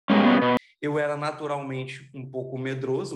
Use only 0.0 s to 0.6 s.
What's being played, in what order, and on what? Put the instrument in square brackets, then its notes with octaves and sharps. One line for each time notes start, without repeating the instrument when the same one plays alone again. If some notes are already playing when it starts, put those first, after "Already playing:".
[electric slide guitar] B2 G3 A#3 C#4 [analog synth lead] G#3
[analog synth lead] B3
[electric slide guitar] B2